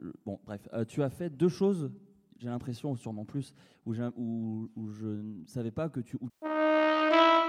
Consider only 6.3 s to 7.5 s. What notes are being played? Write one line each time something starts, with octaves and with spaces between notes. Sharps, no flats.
D#4
E4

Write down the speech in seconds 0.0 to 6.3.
bon, bref, tu as fait deux choses. J'ai l'impression, sûrement plus, où, j'ai- où- où je ne savais pas que tu, où